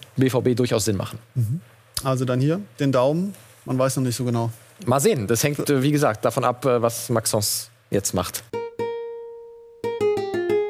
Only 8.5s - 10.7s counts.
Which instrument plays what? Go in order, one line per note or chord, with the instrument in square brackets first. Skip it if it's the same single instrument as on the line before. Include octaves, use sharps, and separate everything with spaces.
[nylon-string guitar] A#4
A#4
A#4
G#4
G4
F4
G#4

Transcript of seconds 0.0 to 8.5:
BVB durchaus Sinn machen. Mhm. Also dann hier den Daumen. Man weiß noch nicht so genau. Mal sehen. Das hängt, äh, wie gesagt, davon ab, äh, was Maxence jetzt macht.